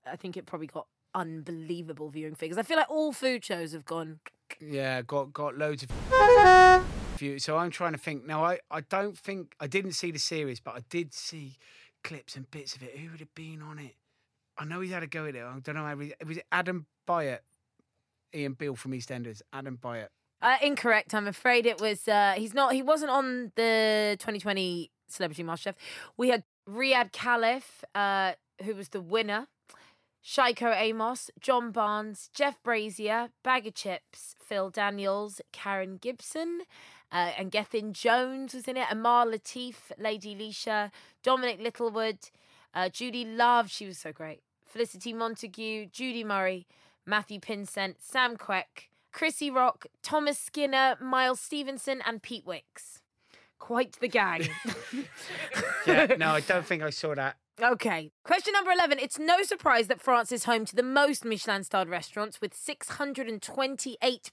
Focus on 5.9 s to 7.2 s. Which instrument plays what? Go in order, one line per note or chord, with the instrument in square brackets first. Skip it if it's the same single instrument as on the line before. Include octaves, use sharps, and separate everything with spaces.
[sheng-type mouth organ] C5
G#4
B4
G#4
F#4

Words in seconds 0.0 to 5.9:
I think it probably got unbelievable viewing figures. I feel like all food shows have gone. Yeah, got got loads of